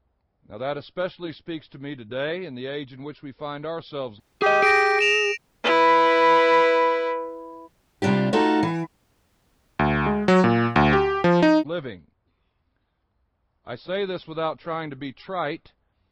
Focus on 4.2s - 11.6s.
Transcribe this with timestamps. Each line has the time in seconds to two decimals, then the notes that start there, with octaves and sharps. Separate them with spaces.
4.42 G4 G#4 D#5
4.62 G#4 A#6 D7
4.99 D7 E7 F7
5.64 E4 B4
8.02 C3 G3 D4 F4 G4
8.33 A3 D#4 F4 F#4 A4
8.63 E3
9.79 D2
10.06 G#3
10.28 F#3
10.44 A#2
10.76 D2
10.93 G4
11.24 F3
11.42 D#4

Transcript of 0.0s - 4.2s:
Now, that especially speaks to me today in the age in which we find ourselves